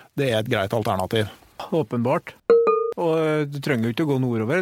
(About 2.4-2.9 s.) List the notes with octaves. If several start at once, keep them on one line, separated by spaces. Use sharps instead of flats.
A#4
A4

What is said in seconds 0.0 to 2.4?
det er et greit alternativ. Åpenbart.